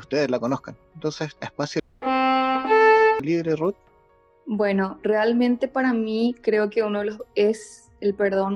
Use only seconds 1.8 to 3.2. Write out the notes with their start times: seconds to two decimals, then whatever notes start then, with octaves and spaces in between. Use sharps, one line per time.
2.04 C4
2.67 A4